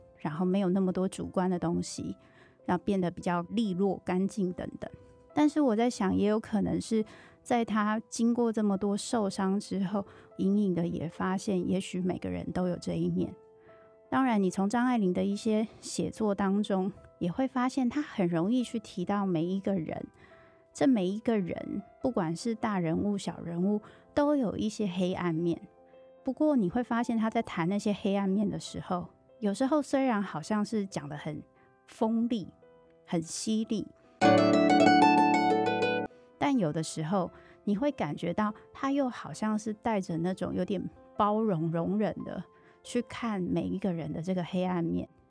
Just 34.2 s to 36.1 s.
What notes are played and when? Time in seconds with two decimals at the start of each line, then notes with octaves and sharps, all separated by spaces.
34.21 A2 F#3 D4 F#5
34.38 E5
34.53 E5
34.69 F#5
34.80 E5
34.86 F#5
35.02 A5
35.18 A5
35.34 F#5
35.50 A4
35.66 B4
35.82 B4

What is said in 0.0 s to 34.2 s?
然后没有那么多主观的东西，然后变得比较利落、干净等等。但是我在想，也有可能是。在他经过这么多受伤之后，隐隐的也发现，也许每个人都有这一面。当然，你从张爱玲的一些写作当中，也会发现她很容易去提到每一个人。这每一个人，不管是大人物、小人物，都有一些黑暗面。不过，你会发现他在谈那些黑暗面的时候，有时候虽然好像是讲得很锋利、很犀利，